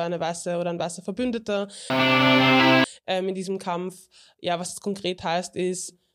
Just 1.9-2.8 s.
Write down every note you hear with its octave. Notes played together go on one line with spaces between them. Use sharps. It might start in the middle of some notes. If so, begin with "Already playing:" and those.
Already playing: C3
D4
D4
C4
E4